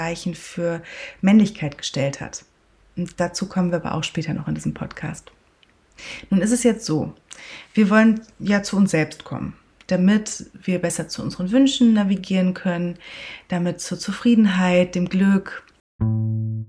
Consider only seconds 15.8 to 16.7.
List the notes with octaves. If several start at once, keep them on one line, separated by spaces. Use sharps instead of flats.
A2